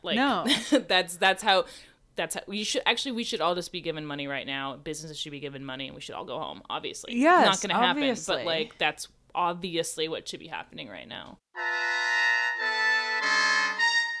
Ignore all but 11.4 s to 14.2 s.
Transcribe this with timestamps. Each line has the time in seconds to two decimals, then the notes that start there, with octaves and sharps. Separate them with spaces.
11.57 F4 B4 E5 A5 A#5
12.59 B3 A4 B4 E5 A5
13.20 G3 C#4 D4 A4 D#5 C6
13.78 A#5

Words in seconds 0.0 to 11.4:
Like, No. that's, that's how, that's how we should actually we should all just be given money right now. Businesses should be given money, and we should all go home. Obviously, Yes, not going to happen. But like that's obviously what should be happening right now.